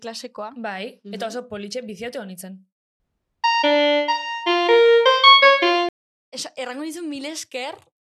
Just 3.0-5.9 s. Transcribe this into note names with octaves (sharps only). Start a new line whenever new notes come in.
A#5
D4
A#5
F4
A#4
C5
C#6
C#5
F4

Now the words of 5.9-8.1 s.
Esa, errango nizun mil esker